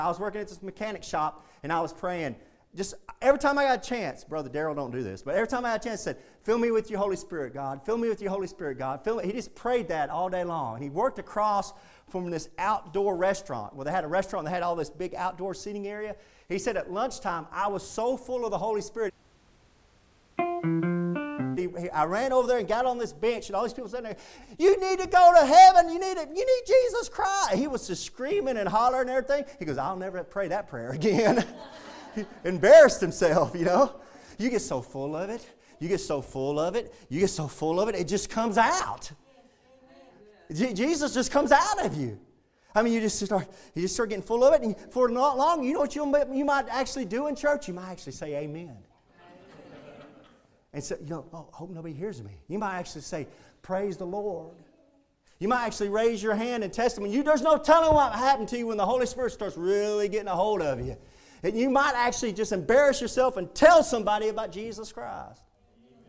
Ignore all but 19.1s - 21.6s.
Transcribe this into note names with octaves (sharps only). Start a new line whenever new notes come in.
F4
E3
F3
D4
C3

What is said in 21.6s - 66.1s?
He, he, I ran over there and got on this bench, and all these people sitting there, You need to go to heaven. You need, to, you need Jesus Christ. He was just screaming and hollering and everything. He goes, I'll never pray that prayer again. he embarrassed himself, you know. You get so full of it. You get so full of it. You get so full of it, it just comes out. Jesus just comes out of you. I mean, you just start, you just start getting full of it, and for not long, you know what you, you might actually do in church? You might actually say amen. and say, you know, oh, hope nobody hears me. You might actually say, praise the Lord. You might actually raise your hand in testimony. You, there's no telling what happened to you when the Holy Spirit starts really getting a hold of you. And you might actually just embarrass yourself and tell somebody about Jesus Christ.